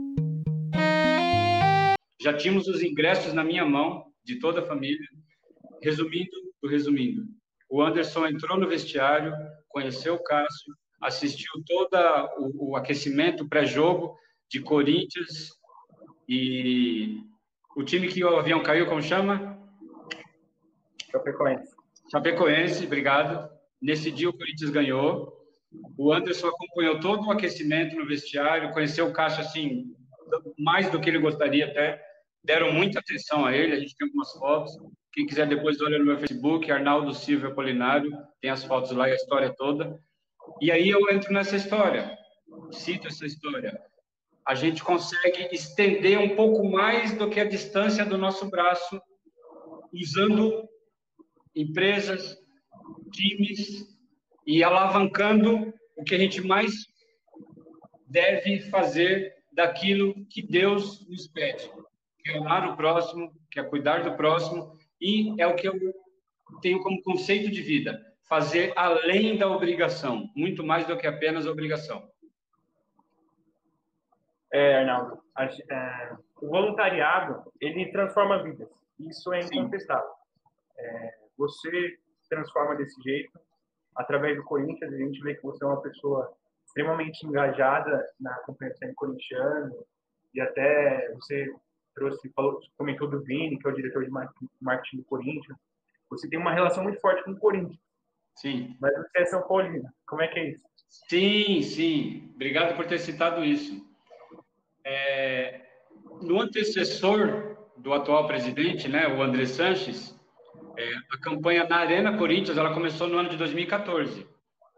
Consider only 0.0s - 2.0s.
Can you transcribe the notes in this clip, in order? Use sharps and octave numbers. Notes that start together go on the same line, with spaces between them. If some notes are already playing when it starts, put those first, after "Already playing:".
Already playing: C#4
D#3
D#3
F3 D#4
C4
F4
G#2
D#3 G4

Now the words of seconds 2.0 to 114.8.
já tínhamos os ingressos na minha mão, de toda a família. Resumindo do resumindo, O Anderson entrou no vestiário, conheceu o Cássio, assistiu todo o, o aquecimento pré-jogo de Corinthians e o time que o avião caiu, como chama? Chapecoense. Chapecoense, obrigado. Nesse dia o Corinthians ganhou. O Anderson acompanhou todo o aquecimento no vestiário, conheceu o Cássio assim, mais do que ele gostaria até. Deram muita atenção a ele, a gente tem algumas fotos. Quem quiser depois olha no meu Facebook, Arnaldo Silva Apolinário, tem as fotos lá e a história toda. E aí eu entro nessa história, cito essa história. A gente consegue estender um pouco mais do que a distância do nosso braço, usando empresas, times e alavancando o que a gente mais deve fazer daquilo que Deus nos pede, que é amar o próximo, que é cuidar do próximo, e é o que eu tenho como conceito de vida, fazer além da obrigação, muito mais do que apenas a obrigação. É, Arnaldo, a, é, o voluntariado, ele transforma vidas, isso é incontestável. É, você transforma desse jeito, através do Corinthians, a gente vê que você é uma pessoa extremamente engajada na compreensão corintiana, e até você trouxe, falou, comentou do Vini, que é o diretor de marketing do Corinthians, você tem uma relação muito forte com o Corinthians. Sim. Mas você é São Paulino, como é que é isso? Sim, sim, obrigado por ter citado isso. É, no antecessor do atual presidente, né, o André Sanches, é, a campanha na Arena Corinthians, ela começou no ano de 2014.